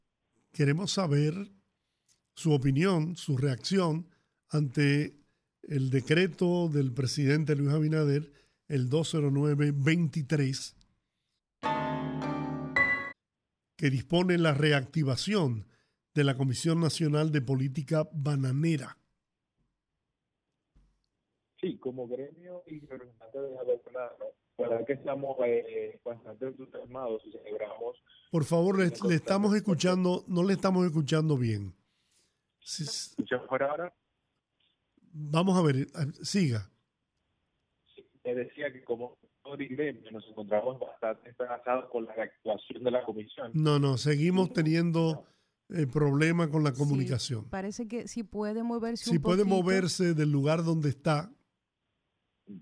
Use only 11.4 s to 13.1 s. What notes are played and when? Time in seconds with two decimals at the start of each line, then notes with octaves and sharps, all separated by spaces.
11.63 D2 D#3 G#3 C4 C#5 D#5 A5
12.22 G3 D4
12.76 C#5 B6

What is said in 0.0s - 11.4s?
queremos saber su opinión, su reacción ante el decreto del presidente Luis Abinader, el 209-23,